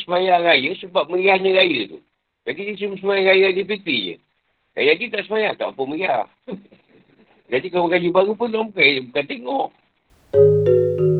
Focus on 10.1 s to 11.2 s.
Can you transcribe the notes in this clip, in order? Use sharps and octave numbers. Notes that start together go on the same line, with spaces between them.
G#2 D#3 G#4 C#5
F#4 B4
D#3 F#4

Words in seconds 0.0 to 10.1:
semayang raya sebab meriahnya raya tu. Jadi dia cuma semayang raya dia piti je. Raya dia tak semayang, tak apa meriah. Jadi kalau gaji baru pun orang bukan, bukan tengok.